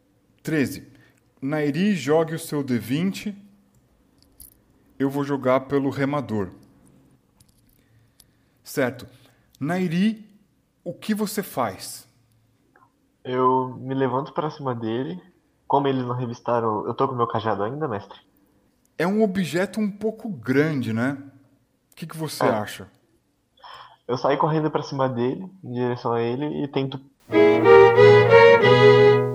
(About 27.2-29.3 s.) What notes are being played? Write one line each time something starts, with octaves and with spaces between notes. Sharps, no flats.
A#2 E4 G#4
G4 A#4
A#2 G#4 B4
A#4 C#5
B2 G#4 B4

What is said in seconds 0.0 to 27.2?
13. Nairi, jogue o seu D20. Eu vou jogar pelo remador. Certo. Nairi, o que você faz? Eu me levanto pra cima dele. Como eles não revistaram. Eu tô com meu cajado ainda, mestre? É um objeto um pouco grande, né? O que, que você É. acha? Eu saio correndo pra cima dele, em direção a ele, e tento